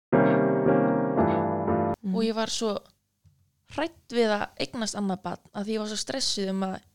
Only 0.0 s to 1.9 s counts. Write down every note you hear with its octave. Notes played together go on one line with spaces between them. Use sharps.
C3 D#3 G3 A#3 C#4
C3 D#3 G3 A#3 C#4
G2 E3 A3 D4 F4
G2 E3 A3 D4 F4